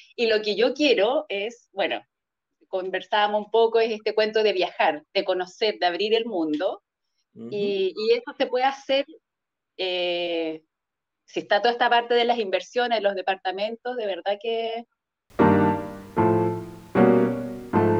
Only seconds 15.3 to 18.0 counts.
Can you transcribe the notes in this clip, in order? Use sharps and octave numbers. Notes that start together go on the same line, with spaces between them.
G2 D#3 G3 A#3
A2 F3 A3
B2 G3 A#3 C#4 F#4
G#2 F3 A3